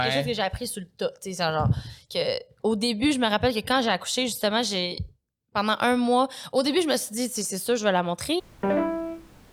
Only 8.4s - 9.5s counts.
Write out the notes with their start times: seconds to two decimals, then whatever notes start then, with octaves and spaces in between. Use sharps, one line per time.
8.63 G3
8.70 D4
8.77 E4